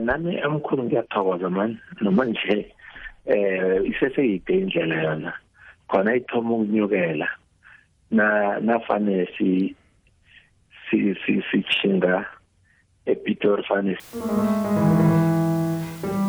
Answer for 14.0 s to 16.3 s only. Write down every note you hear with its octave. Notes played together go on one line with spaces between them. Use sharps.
A#3
A3
G#3
A3
G#3
E3
D#3
E3
G3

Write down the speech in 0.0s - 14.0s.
nami emkhulu ngiyathokoza man noma nje eh iseseyide indlela yona. Khona ithoma ukunyukela. Na nafane si si si sichinga ePitor fane